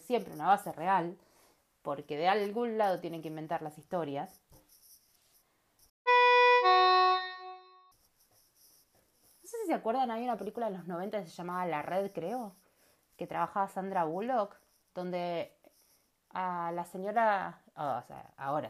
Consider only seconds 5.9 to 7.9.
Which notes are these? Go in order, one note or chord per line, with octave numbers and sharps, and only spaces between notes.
B4
F#4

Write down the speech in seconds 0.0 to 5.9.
siempre una base real, porque de algún lado tienen que inventar las historias.